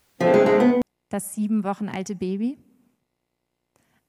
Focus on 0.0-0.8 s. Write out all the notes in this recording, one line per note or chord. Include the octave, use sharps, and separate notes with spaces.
E2 D3 F3 A3 C4
G#3
G#3
B3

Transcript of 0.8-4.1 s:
das sieben Wochen alte Baby,